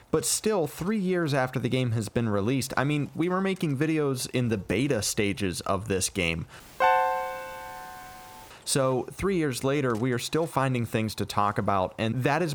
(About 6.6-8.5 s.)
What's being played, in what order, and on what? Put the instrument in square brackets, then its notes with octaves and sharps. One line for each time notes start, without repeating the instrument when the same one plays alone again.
[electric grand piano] C5 F#5 A5